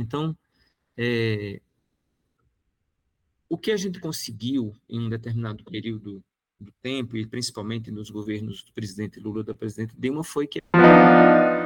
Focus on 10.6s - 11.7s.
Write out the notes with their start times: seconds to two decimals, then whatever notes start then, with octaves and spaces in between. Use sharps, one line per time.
10.74 F3
10.79 B3
10.84 D#4
10.89 D4